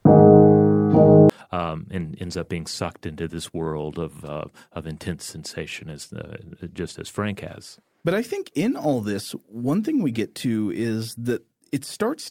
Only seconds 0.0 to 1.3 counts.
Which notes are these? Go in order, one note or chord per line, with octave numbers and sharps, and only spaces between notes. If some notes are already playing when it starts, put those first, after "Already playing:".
G#2 D#3 G#3 D#4
G#2 D#3 G#3 D#4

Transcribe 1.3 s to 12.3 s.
um, and ends up being sucked into this world of uh, of intense sensation as uh, just as Frank has. But I think in all this, one thing we get to is that it starts